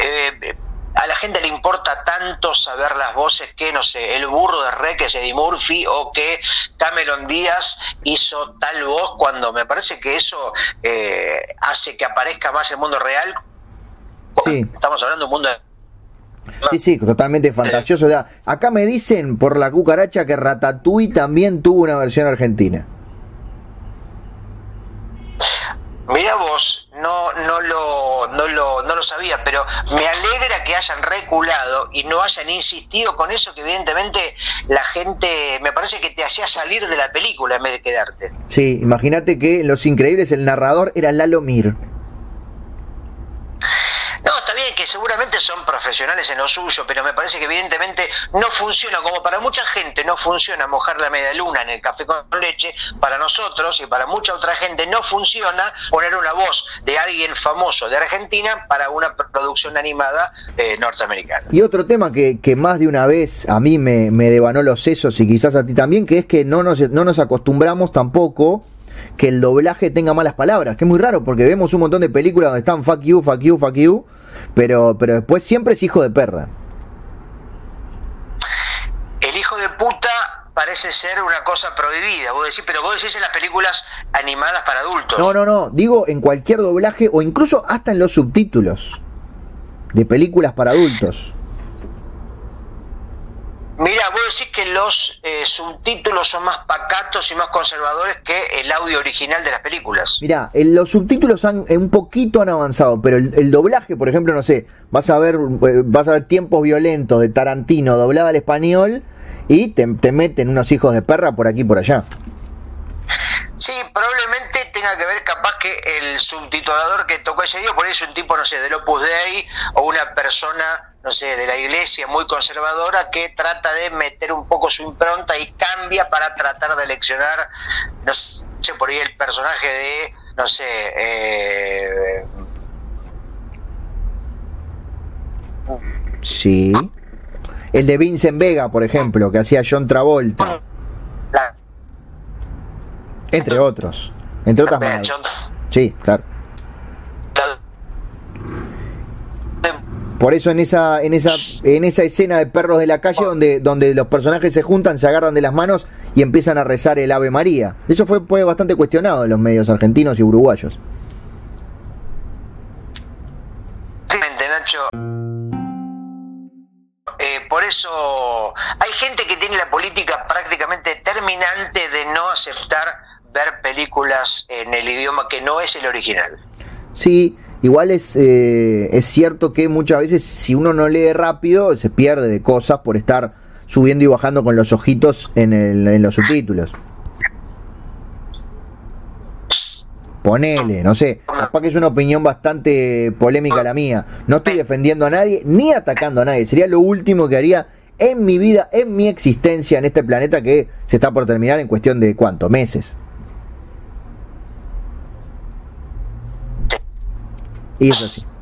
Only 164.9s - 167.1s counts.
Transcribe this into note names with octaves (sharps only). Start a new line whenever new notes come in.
A#2
F#3 C4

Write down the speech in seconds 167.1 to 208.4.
Eh, por eso hay gente que tiene la política prácticamente terminante de no aceptar ver películas en el idioma que no es el original. Sí, igual es, eh, es cierto que muchas veces si uno no lee rápido se pierde de cosas por estar subiendo y bajando con los ojitos en, el, en los subtítulos. Ponele, no sé, capaz que es una opinión bastante polémica la mía. No estoy defendiendo a nadie ni atacando a nadie. Sería lo último que haría en mi vida, en mi existencia en este planeta que se está por terminar en cuestión de cuánto, meses. Y es así,